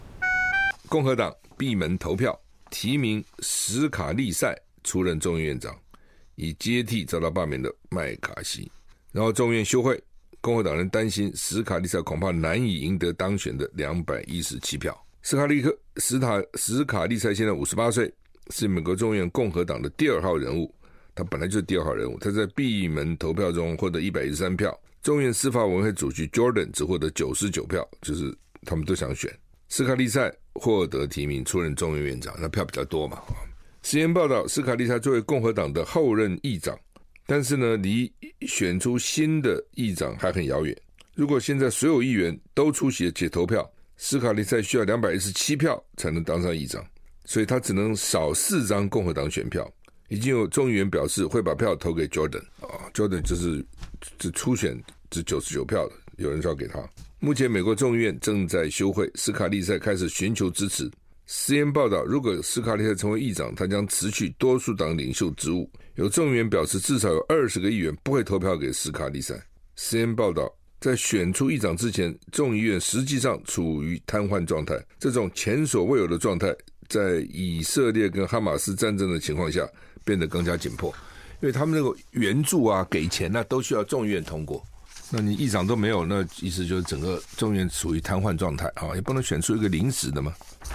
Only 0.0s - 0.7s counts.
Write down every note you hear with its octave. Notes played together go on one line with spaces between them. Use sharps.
F#5
G5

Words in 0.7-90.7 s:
共和党闭门投票提名史卡利塞出任众议院长，以接替遭到罢免的麦卡锡。然后众院休会，共和党人担心史卡利塞恐怕难以赢得当选的两百一十七票。斯卡利克史塔史卡利塞现在五十八岁，是美国众院共和党的第二号人物。他本来就是第二号人物。他在闭门投票中获得一百一十三票，众院司法委员会主席 Jordan 只获得九十九票，就是 他们都想选斯卡利塞获得提名出任众院院长，那票比较多嘛。实验报道，斯卡利塞作为共和党的后任议长。但是呢，离选出新的议长还很遥远。如果现在所有议员都出席且投票，斯卡利塞需要两百一十七票才能当上议长，所以他只能少四张共和党选票。已经有众议员表示会把票投给 Jordan 啊，Jordan 就是 只初选只九十九票的，有人说要给他。目前美国众议院正在休会，斯卡利塞开始寻求支持。实验报道，如果史卡利塞成为议长，他将辞去多数党领袖职务。有众议员表示，至少有二十个议员不会投票给史卡利塞。实验报道，在选出议长之前，众议院实际上处于瘫痪状态。这种前所未有的状态，在以色列跟哈马斯战争的情况下变得更加紧迫，因为他们那个援助啊、给钱啊，都需要众议院通过。那你议长都没有，那意思就是整个众议院处于瘫痪状态啊，也不能选出一个临时的嘛。